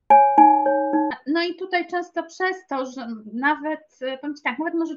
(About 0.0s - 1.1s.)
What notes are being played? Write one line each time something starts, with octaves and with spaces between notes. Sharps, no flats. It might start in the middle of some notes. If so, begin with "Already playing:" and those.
C#5 G#5
D#4 G#5
C#5
D#4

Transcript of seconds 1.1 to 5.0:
E, No i tutaj często przez to, że nawet, e, powiem Ci tak, nawet może